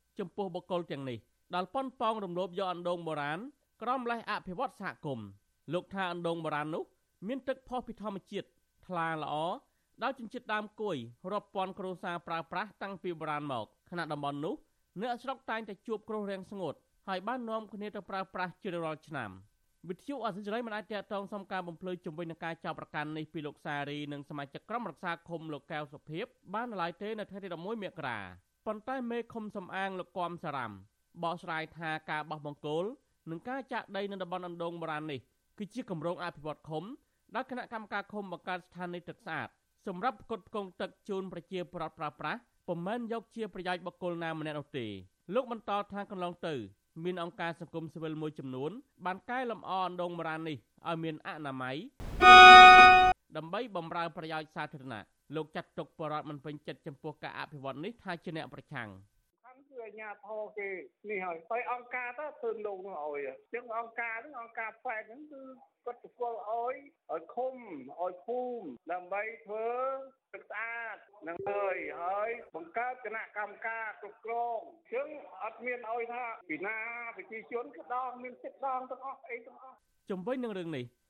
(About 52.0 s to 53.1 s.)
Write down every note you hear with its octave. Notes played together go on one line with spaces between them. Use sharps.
F#4 D#6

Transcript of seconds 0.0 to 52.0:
ចំពោះបុគ្គលទាំងនេះដែលប៉ុនប៉ងរំលោភយកអណ្ដូងបុរាណក្រមលេះអភិវឌ្ឍសហគមន៍លោកថាអណ្ដូងបុរាណនោះមានទឹកផុសពីធម្មជាតិថ្លាល្អដោយចិញ្ចៀតដើមគួយរាប់ពាន់គ្រួសារប្រើប្រាស់តាំងពីបុរាណមកខណៈតំបន់នោះអ្នកស្រុកតែងតែជួបគ្រោះរាំងស្ងួតហើយបាននាំគ្នាទៅប្រើប្រាស់ជារៀងរាល់ឆ្នាំ។វិទ្យុអសិរ័យមិនអាចតតងសុំការបំភ្លឺជំវិញនឹងការចាប់ប្រកាន់នេះពីលោកសារីនិងសមាជិកក្រុមរក្សាឃុំលោកកែវសុភាព បាននៅឡើយទេនៅថ្ងៃទី11មករា ប៉ុន្តែមេឃុំសំអាងលោកគំសារ៉ាំបកស្រាយថាការបោះបង្គោលនិងការចាក់ដីនៅតំបន់អណ្ដូងបុរាណនេះគឺជាគម្រោងអភិវឌ្ឍឃុំដែលគណៈកម្មការឃុំបង្កើតស្ថានីយទឹកស្អាតសម្រាប់ផ្គត់ផ្គង់ទឹកជូនប្រជាពលរដ្ឋប្រើប្រាស់ពុំមែនយកជាប្រយោជន៍បុគ្គលណាម្នាក់នោះទេលោកបន្តថាកន្លងទៅមានអង្គការសង្គមស៊ីវិលមួយចំនួនបានកែលម្អអណ្ដូងបុរាណនេះឲ្យមានអនាម័យ